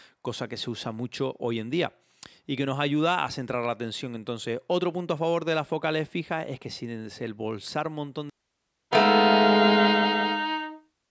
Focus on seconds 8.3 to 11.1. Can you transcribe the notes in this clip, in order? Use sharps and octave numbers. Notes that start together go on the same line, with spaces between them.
G#3 A3 B3 D#4 F5